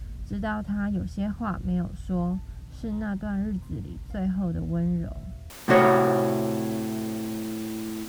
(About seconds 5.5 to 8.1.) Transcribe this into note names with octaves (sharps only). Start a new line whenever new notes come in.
A2 C3 F#4 C#5